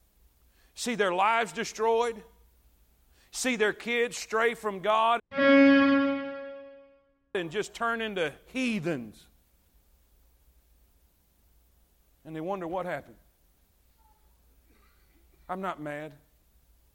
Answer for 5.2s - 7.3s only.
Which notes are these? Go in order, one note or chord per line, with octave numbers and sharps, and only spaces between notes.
C#4